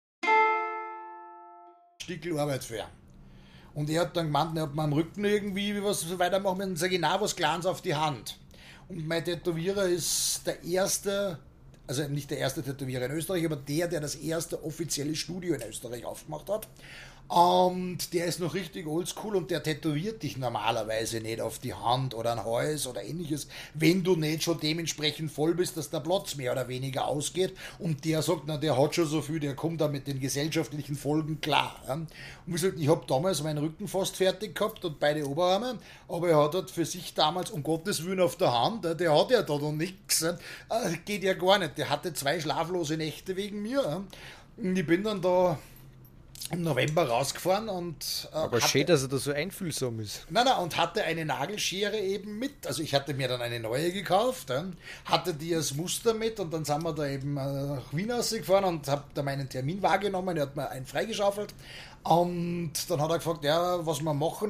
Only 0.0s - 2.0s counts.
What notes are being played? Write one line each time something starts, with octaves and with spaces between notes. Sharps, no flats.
F4 A4